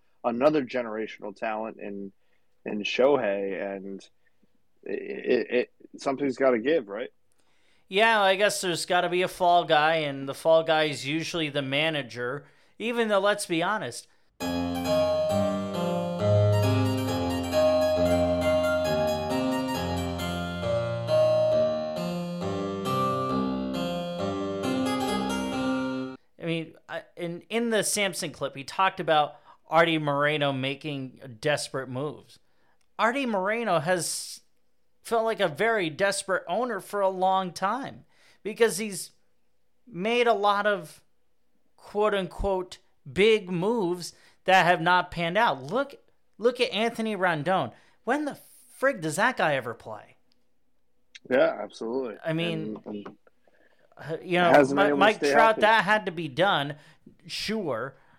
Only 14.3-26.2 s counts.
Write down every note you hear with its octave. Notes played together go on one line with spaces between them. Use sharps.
F2 G#5
G5
D#3 G#5
G2 G5
F3
G#2
A#5
C3 G#5
A#5
G5
F2 G#5
A#5
G5
D#3 G#5
G#5
F2
F5
G5
D#3 F5
F5
D#2 G#5
G#5
C3 A#5
A#5
A#5
F2 G#5
G5
F3 F5
A#2
D#3
D#2
F3
G2
C3 G4
C2
F3
G2
C3 F4
G#4
G4
C2 G#4
A#4
C3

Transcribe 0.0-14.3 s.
another generational talent in in Shohei, and it, it, it something's got to give, right? Yeah, I guess there's got to be a fall guy, and the fall guy is usually the manager. Even though, let's be honest,